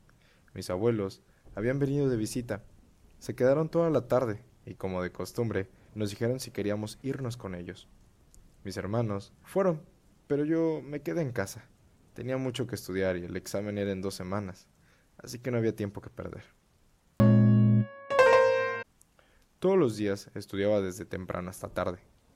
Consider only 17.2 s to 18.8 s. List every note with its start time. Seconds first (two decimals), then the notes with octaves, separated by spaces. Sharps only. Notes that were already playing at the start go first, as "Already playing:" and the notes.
Already playing: A#2 G#3 C4 C#5
18.10 C#5
18.19 C5
18.26 A#4
18.33 C5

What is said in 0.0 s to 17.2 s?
Mis abuelos habían venido de visita se quedaron toda la tarde y, como de costumbre, nos dijeron si queríamos irnos con ellos. Mis hermanos fueron, pero yo me quedé en casa. Tenía mucho que estudiar y el examen era en dos semanas, así que no había tiempo que perder.